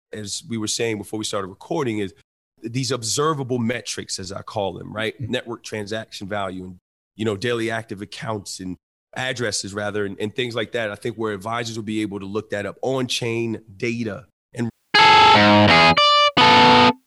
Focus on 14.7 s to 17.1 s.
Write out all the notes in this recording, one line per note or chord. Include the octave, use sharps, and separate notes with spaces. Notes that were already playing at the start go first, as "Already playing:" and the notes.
G#4 A4
G#2
E2 G#4
D5
B3 A4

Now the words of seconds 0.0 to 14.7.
as we were saying before we started recording, is these observable metrics, as I call them, right? Mm-hmm. Network transaction value and you know daily active accounts and addresses rather and, and things like that. I think where advisors will be able to look that up on chain data and